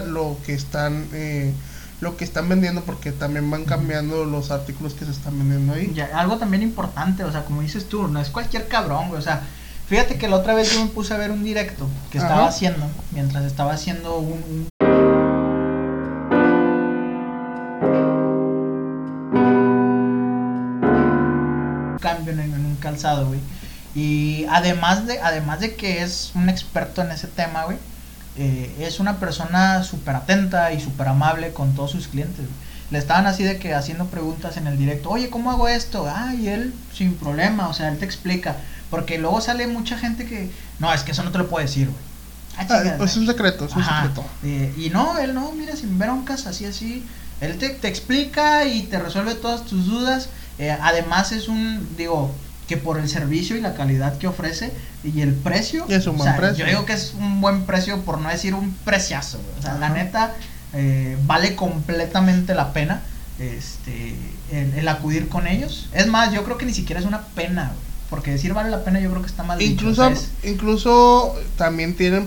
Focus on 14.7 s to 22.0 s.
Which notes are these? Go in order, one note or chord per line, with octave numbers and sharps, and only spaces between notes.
D#2 D#3 G3 C4 G4
F3 B3 D4 F4 B4
D#3 G3 C4 G4 C5
B2 G3 B3
D#2 D3 G#3 B3 F4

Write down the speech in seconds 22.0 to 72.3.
cambio en, en un calzado, güey, y además de, además de que es un experto en ese tema, güey, eh, es una persona súper atenta y súper amable con todos sus clientes, güey. Le estaban así de que haciendo preguntas en el directo, oye, ¿cómo hago esto? Ah, y él sin problema, o sea, él te explica. Porque luego sale mucha gente que, no, es que eso no te lo puedo decir, güey. Ah, Ah, pues es un secreto, es un Ajá. secreto. Eh, y no, él no, mira, sin broncas, así, así. Él te, te explica y te resuelve todas tus dudas. Eh, además es un, digo, que por el servicio y la calidad que ofrece y el precio. Y es un o buen sea, precio. Yo digo que es un buen precio, por no decir un preciazo, güey. O sea, la neta, eh, vale completamente la pena este el, el acudir con ellos. Es más, yo creo que ni siquiera es una pena, güey. Porque decir vale la pena, yo creo que está mal dicho, Incluso, o sea, es, incluso también tienen